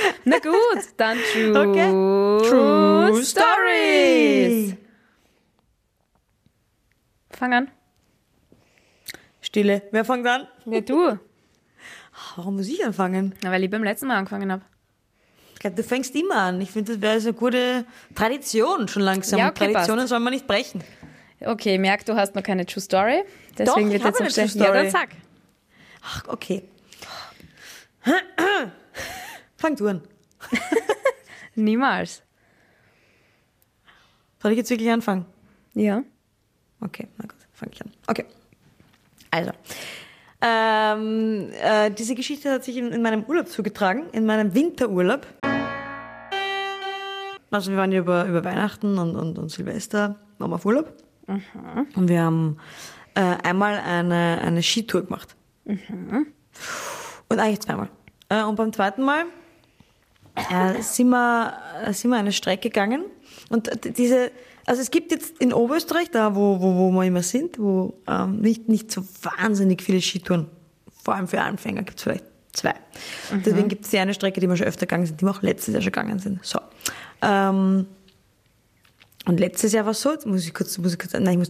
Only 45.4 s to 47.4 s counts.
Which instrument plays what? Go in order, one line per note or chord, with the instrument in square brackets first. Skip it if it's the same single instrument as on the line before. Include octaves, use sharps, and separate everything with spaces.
[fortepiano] A#1 C#4
[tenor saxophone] G4
G4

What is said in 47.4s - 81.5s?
Also wir waren ja über, über Weihnachten und, und, und Silvester, waren wir auf Urlaub. Und wir haben äh, einmal eine, eine Skitour gemacht. Und eigentlich zweimal. Äh, und beim zweiten Mal äh, sind, wir, äh, sind wir eine Strecke gegangen. Und diese, also es gibt jetzt in Oberösterreich, da wo, wo, wo wir immer sind, wo ähm, nicht, nicht so wahnsinnig viele Skitouren, vor allem für Anfänger, gibt es vielleicht zwei. Deswegen gibt es die eine Strecke, die wir schon öfter gegangen sind, die wir auch letztes Jahr schon gegangen sind. So. Ähm, und letztes Jahr war es so, muss ich kurz, muss ich kurz, nein, ich muss